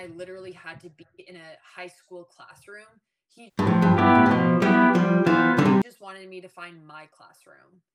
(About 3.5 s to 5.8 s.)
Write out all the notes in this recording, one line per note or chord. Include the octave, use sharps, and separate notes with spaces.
G2
A2 F3
G2
G2 B3 E4 G4
A2
A2
B2 F3
G3 B3 E4 G4
F3 G3
E3 B3 F4 C5
D3 G3
C3